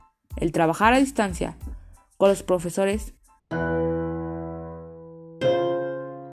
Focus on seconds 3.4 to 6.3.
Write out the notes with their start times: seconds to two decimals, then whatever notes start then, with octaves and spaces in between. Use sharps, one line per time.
3.51 E2 E3 E4 F#6
5.41 C#3 F4 C5